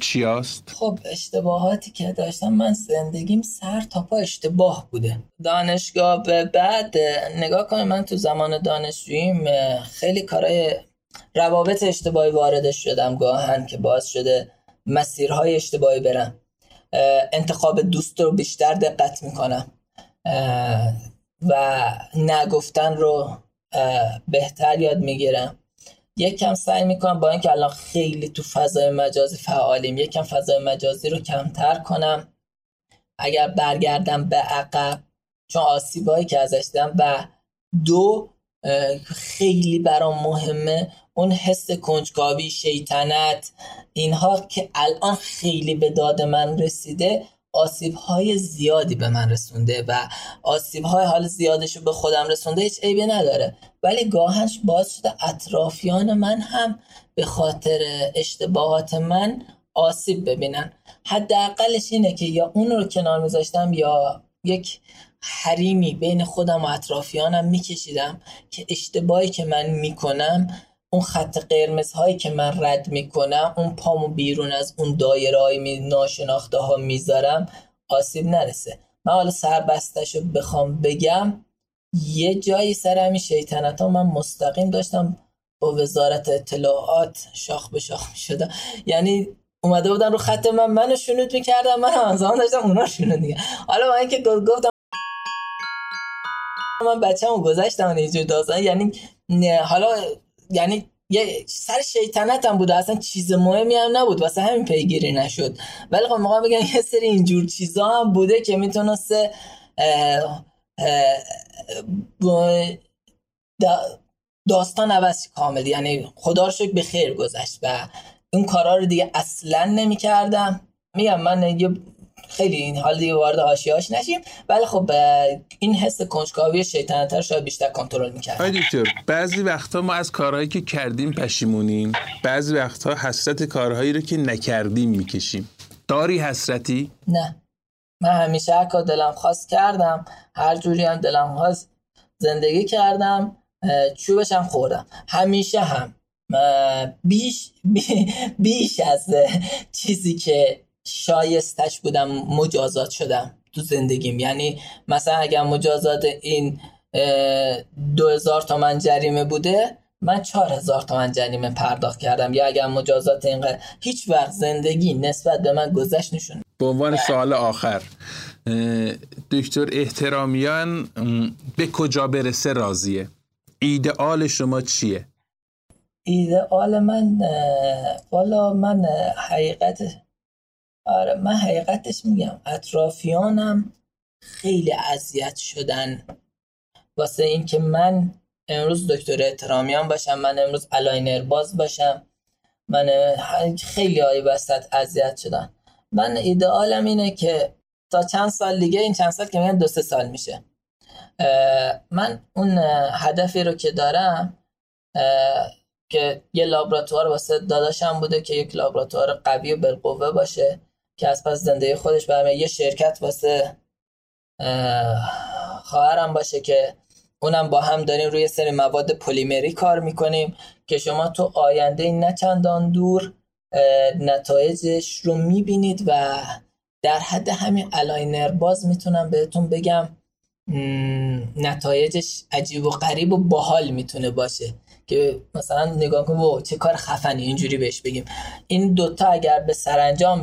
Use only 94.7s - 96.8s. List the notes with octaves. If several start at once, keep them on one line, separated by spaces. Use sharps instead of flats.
A#5 C#6 G#6 D#7 F#7
A#5 C#6 G#6 D#7 F#7
F6 G#6 C#7
F6 G#6 C#7
B5 D#6 F#6
B5 D#6 F#6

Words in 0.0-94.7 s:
چی هست؟ خب اشتباهاتی که داشتم من زندگیم سر تا پا اشتباه بوده. دانشگاه به بعد نگاه کنم من تو زمان دانشجوییم خیلی کارهای روابط اشتباهی وارد شدم گاهن که باعث شده مسیرهای اشتباهی برم. انتخاب دوست رو بیشتر دقت می‌کنم. و نگفتن رو بهتر یاد می‌گیرم. یک کم سعی می‌کنم با اینکه الان خیلی تو فضای مجازی فعالیم یک کم فضای مجازی رو کمتر کنم. اگر برگردم به عقب چون آسیبایی که ازش دیدم و دو خیلی برام مهمه اون حس کنجکاوی شیطنت اینها که الان خیلی به داد من رسیده آسیب های زیادی به من رسونده و آسیب های حال زیادش رو به خودم رسونده هیچ عیبی نداره. ولی گاهش باز شده اطرافیان من هم به خاطر اشتباهات من آسیب ببینن. حداقلش اینه که یا اون رو کنار میذاشتم یا یک حریمی بین خودم و اطرافیانم میکشیدم که اشتباهی که من می‌کنم اون خط قرمز هایی که من رد می‌کنم اون پامو بیرون از اون دایره های ناشناخته ها می‌ذارم آسیب نرسه. من حالا سربستش رو بخوام بگم یه جایی سر همین شیطنت ها من مستقیم داشتم با وزارت اطلاعات شاخ به شاخ می یعنی اومده بودن رو خط من منو شنود می‌کردم من هم زمان داشتم اونا شنود دیگه حالا من اینکه گفتم